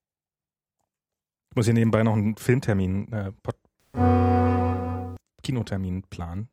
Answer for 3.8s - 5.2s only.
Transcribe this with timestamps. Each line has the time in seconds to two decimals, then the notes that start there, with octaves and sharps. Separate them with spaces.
3.95 F#2 B3